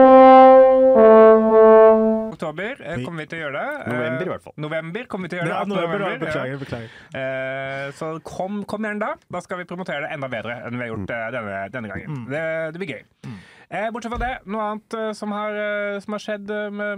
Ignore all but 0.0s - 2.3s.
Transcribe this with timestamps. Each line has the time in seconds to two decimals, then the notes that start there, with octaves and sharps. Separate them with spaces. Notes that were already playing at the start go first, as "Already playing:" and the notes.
Already playing: C4
0.96 A3
1.50 A3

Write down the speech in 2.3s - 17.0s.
oktober eh, kommer vi til å gjøre det. November i hvert fall. November kommer vi til å gjøre det. Ja, november, november. Beklager. beklager. Eh, så kom, kom gjerne da. Da skal vi promotere det enda bedre enn vi har gjort eh, denne, denne gangen. Det, det blir gøy. Eh, bortsett fra det, noe annet eh, som, har, eh, som har skjedd eh, med,